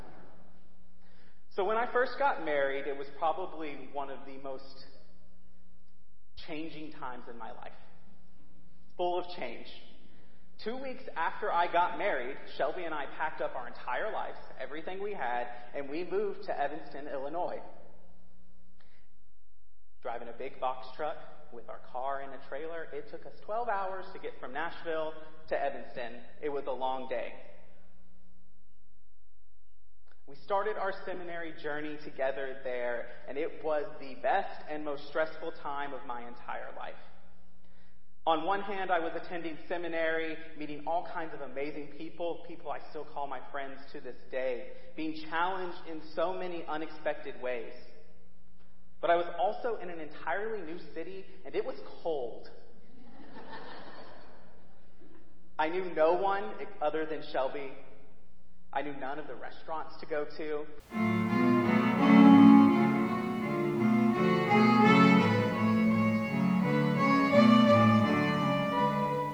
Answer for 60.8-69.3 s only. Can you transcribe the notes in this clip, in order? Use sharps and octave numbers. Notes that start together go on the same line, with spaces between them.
A2 F#3 A3 F4
B2 G#3 F4
B2 F#3 A3 B3
D3 F#3 A3 C#4
A2 F3 A3
C#3 F#3 A3 F4
B2 A3 F#4
D3 G#3 F4
B2 A3 F4
D3 F3 A3 F#4
B2 A3 G#4
C#3 F#3 A3 A4
A2 F3 G#3 B4
A2 F3 A3 C#5
A2 G#3 C#5
C#3 F#3 A3
D3 F#3 A3 B4
C#3 G#3 C#5
B2 A3 D5
A2 G#3 D5
D3 F#3 A3
C#3 G#3
D3 G#3 B4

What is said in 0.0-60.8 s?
So when I first got married, it was probably one of the most changing times in my life. Full of change. Two weeks after I got married, Shelby and I packed up our entire lives, everything we had, and we moved to Evanston, Illinois. Driving a big box truck with our car and a trailer, it took us 12 hours to get from Nashville to Evanston. It was a long day. We started our seminary journey together there, and it was the best and most stressful time of my entire life. On one hand, I was attending seminary, meeting all kinds of amazing people, people I still call my friends to this day, being challenged in so many unexpected ways. But I was also in an entirely new city, and it was cold. I knew no one other than Shelby I knew none of the restaurants to go to.